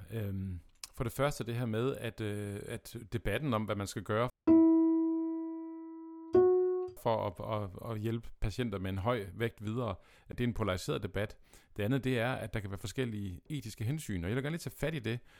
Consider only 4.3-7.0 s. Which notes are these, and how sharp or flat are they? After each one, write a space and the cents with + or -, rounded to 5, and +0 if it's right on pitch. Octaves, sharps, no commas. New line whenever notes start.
E4 -20
F#4 -20